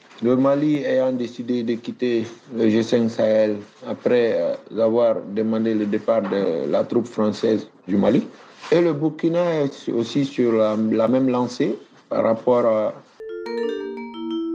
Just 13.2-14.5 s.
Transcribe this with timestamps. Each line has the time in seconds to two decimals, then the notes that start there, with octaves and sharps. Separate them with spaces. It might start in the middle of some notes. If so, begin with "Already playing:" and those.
Already playing: A4
13.29 F4
13.46 A#3 A#4
13.58 A4
13.63 D4
13.69 G4
13.80 A#3
13.97 A#3
14.14 E4
14.31 E4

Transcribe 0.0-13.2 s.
le Mali ayant décidé de quitter le G5 Sahel après euh, avoir demandé le départ de la troupe française du Mali. Et le Burkina est aussi sur la, même lancée par rapport